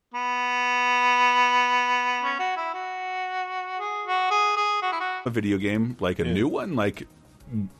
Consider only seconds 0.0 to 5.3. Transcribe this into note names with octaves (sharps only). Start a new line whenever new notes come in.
B3
C#4
F#4
E4
F#4
G#4
F#4
G#4
G#4
F#4
E4
F#4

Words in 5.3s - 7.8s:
a video game, like a Yeah. new one, like